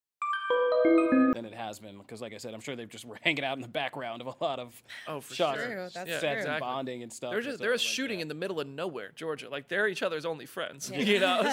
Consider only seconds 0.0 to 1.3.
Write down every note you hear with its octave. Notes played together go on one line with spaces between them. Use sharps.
D6
G6
B4
D#5
E4
D#6
C4